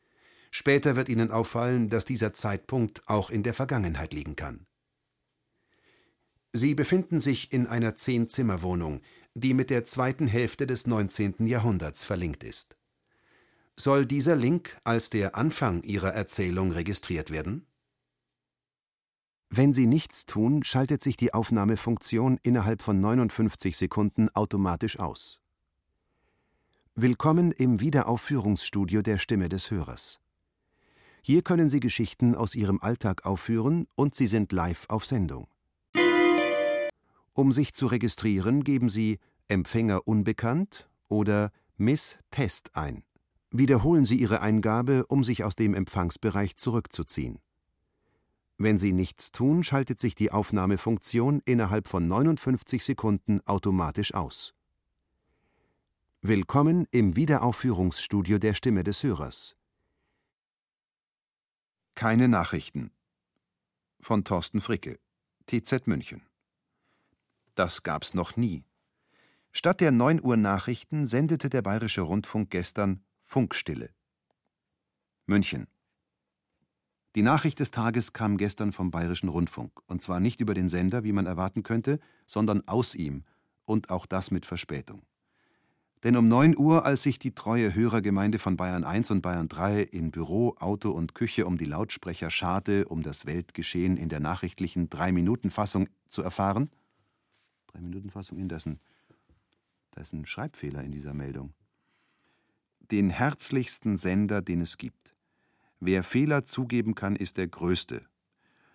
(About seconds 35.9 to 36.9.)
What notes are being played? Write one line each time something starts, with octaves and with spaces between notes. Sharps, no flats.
D#4 F4 B4
D5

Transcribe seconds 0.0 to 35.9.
Später wird Ihnen auffallen, dass dieser Zeitpunkt auch in der Vergangenheit liegen kann. Sie befinden sich in einer Zehn-Zimmer-Wohnung, die mit der zweiten Hälfte des 19. Jahrhunderts verlinkt ist. Soll dieser Link als der Anfang Ihrer Erzählung registriert werden? Wenn Sie nichts tun, schaltet sich die Aufnahmefunktion innerhalb von 59 Sekunden automatisch aus. Willkommen im Wiederaufführungsstudio der Stimme des Hörers. Hier können Sie Geschichten aus Ihrem Alltag aufführen und Sie sind live auf Sendung.